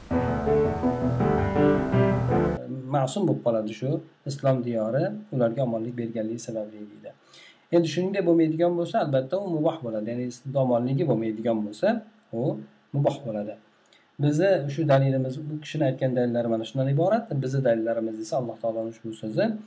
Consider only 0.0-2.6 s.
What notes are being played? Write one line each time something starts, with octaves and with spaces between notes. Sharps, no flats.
E2 B2 B3
D2
D3 A3
E2
B2 B3 E4
E1
D2 D3 G3
G2
D3 G3 D4
C2
C3 G3
E1
D2 D3 F3 B3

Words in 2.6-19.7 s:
ma'sum bo'lib qoladi shu islom diyori ularga omonlik berganligi sababli deydi. Endi shuningdek bo'lmaydigan bo'lsa albatta u muboh bo'ladi. Ya'ni omonligi bo'lmaydigan bo'lsa u muboh bo'ladi. Bizni shu dalilimiz bu kishini aytgan dalillari mana shundan iborat. Bizni dalillarimiz esa alloh taoloni ushbu so'zi.